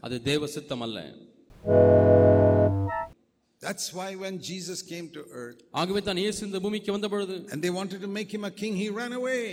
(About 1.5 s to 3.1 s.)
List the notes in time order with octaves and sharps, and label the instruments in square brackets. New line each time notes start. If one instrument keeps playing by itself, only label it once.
[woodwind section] G2 [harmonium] B2 E3 G#3
[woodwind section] E5 A5 A#5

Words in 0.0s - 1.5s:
அது தேவ சித்தம் அல்ல